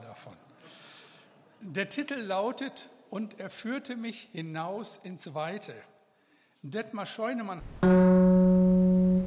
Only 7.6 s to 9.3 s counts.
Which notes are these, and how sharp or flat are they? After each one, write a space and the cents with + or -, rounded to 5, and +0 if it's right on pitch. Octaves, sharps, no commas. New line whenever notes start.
F#3 -10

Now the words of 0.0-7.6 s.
davon. Der Titel lautet Und er führte mich hinaus ins Weite. Detmar Scheunemann